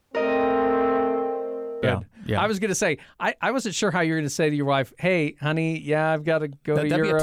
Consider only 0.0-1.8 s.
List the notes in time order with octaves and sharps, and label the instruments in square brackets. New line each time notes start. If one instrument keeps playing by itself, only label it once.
[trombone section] A3 C4 [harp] A#4 D#5